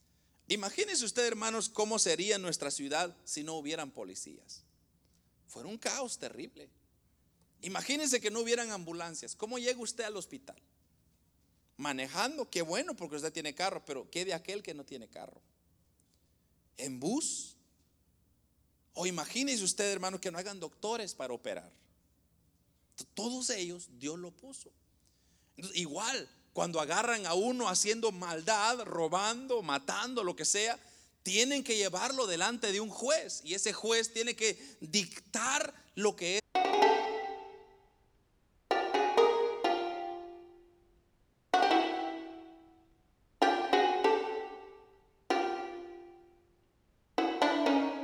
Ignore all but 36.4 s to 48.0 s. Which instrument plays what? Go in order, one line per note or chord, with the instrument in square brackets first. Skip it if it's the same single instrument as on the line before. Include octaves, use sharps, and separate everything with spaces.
[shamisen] F#4
G4
G#4
G4 A4
F4 G4
F#4 G#4
G#4 A#4
F4 G4
F#4
G4
E4 F#4
F4 G4
F#4 G#4
G4 A4
F4 G4
E4 F#4
D4 E4
C#4 D#4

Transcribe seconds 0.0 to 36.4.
Imagínese usted, hermanos, cómo sería nuestra ciudad si no hubieran policías. Fue un caos terrible. Imagínense que no hubieran ambulancias. ¿Cómo llega usted al hospital? Manejando, qué bueno porque usted tiene carro, pero ¿qué de aquel que no tiene carro? ¿En bus? O imagínese usted, hermano, que no hagan doctores para operar. Todos ellos Dios lo puso. igual, cuando agarran a uno haciendo maldad, robando, matando, lo que sea, tienen que llevarlo delante de un juez y ese juez tiene que dictar lo que